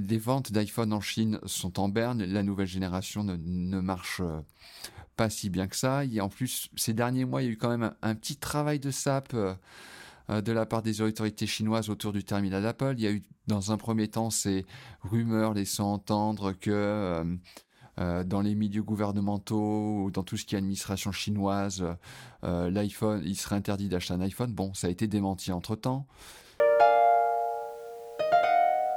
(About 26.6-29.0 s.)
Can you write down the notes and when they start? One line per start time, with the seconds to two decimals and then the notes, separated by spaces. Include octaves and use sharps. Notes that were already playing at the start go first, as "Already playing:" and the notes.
Already playing: A#4 D5
26.80 F5 G#5
28.19 D#5
28.32 F5
28.43 D#5 F#5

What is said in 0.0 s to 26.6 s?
d'iPhone en Chine sont en berne. La nouvelle génération ne, marche euh, pas si bien que ça. en plus, ces derniers mois, il y a eu quand même un, petit travail de SAP euh, euh, de la part des autorités chinoises autour du terminal Apple. Il y a eu, dans un premier temps, ces rumeurs laissant entendre que dans les milieux gouvernementaux ou dans tout ce qui est administration chinoise, l'iPhone, il serait interdit d'acheter un iPhone. Bon, ça a été démenti entre-temps.